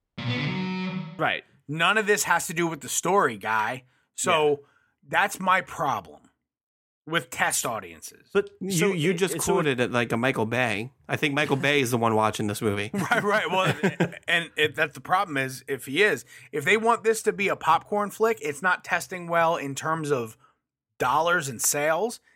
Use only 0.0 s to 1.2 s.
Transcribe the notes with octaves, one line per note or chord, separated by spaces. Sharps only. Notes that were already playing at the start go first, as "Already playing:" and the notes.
A#2
B3
D3
F#3